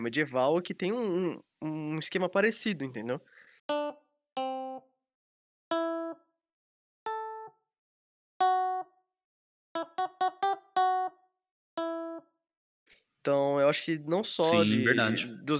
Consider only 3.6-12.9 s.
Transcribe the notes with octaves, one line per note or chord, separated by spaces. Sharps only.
D4
C4
E4
A4
F#4
E4
F#4
F#4
G4
F#4
E4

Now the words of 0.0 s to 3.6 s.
medieval que tem um, um esquema parecido, entendeu?